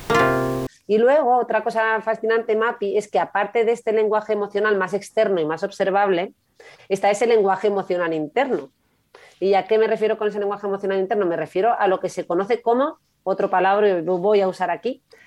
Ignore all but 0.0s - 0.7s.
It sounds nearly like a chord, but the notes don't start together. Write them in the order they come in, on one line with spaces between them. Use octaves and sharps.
A#3 F4 C3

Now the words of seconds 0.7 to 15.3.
Y luego, otra cosa fascinante, Mapi, es que aparte de este lenguaje emocional más externo y más observable, está ese lenguaje emocional interno, ¿Y a qué me refiero con ese lenguaje emocional interno? Me refiero a lo que se conoce como, otro palabra lo voy a usar aquí,